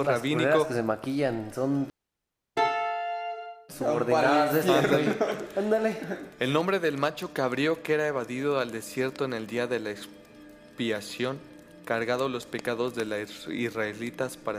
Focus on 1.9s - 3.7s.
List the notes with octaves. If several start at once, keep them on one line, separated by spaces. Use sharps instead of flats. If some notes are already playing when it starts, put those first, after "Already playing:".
A4 F5